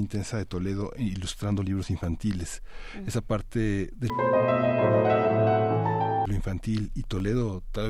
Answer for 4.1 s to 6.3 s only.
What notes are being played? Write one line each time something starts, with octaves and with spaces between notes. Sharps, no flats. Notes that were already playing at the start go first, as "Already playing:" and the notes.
Already playing: B2 A3 B5
C5
B2 A3 D#5
E5
D#5
A2 F#3 A3 C5
D#5
F#5
E5
A2 F#3 A3 E5
F#5
A2 E3 A3
A5
G5